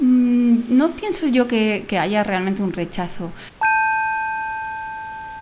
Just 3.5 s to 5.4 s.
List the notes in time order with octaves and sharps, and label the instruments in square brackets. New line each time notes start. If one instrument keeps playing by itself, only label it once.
[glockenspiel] A5 G6 D#7